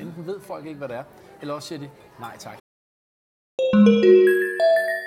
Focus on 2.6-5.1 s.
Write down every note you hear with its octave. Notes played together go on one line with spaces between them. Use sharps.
C5
G#3
A#4
F#4
G#6
A6
E5
A6
A#6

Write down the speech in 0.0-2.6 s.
Enten ved folk ikke, hvad det er, eller også siger de, nej tak.